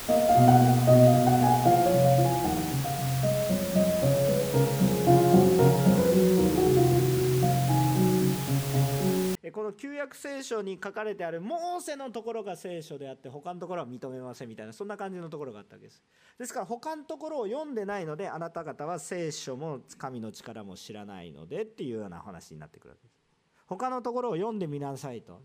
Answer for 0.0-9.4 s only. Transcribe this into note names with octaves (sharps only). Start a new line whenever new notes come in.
A#3 D#5
F5
B2
F#5
A#3
F#5
B2 D#5
F5
B2
F#5
A#3 G#5
F#5
F3 F5
C#5
F1
F5
F3
G#5
D#2 F#5
C#3
F5
F1
G#3 D#5
F2 C#5
F2 D#5
C#3 C#5
G#3 B4
C#3 A#4
F2 G#4
C#3 F4
F2 F#4
C#3 A#4
F2
B4
F#3
D#2 A#4
G#4
F#4
F1
F4
D#2
F#4
F1 F#4
F1 F5
D#3 G#5
F#3 G#5
C#3
C#3
C#3
F#3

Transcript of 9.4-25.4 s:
この旧約聖書に書かれてあるモーセのところが聖書であって他のところは認めませんみたいなそんな感じのところがあったわけです。ですから他のところを読んでないのであなた方は聖書も神の力も知らないのでっていうような話になってくるわけです。他のところを読んでみなさいと。